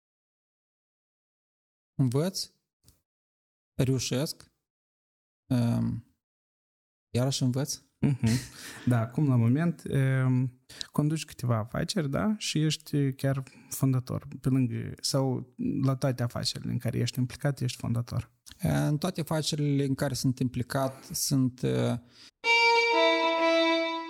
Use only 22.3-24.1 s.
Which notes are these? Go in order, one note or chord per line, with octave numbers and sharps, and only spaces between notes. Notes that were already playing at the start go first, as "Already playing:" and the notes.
A#4
E4
E4